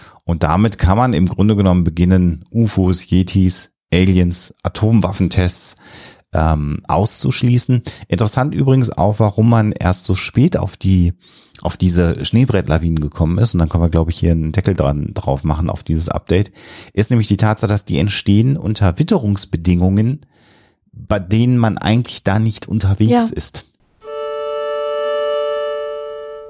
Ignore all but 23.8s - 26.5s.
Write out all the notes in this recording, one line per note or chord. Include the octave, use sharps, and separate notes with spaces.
A4 D5